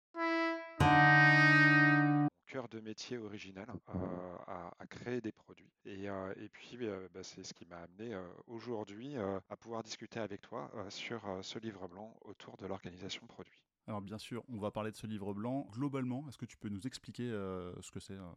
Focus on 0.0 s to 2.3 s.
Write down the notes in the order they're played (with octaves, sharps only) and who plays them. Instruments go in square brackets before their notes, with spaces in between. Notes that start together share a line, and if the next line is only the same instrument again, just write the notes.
[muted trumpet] E4
[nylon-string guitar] D3 [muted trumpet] D#4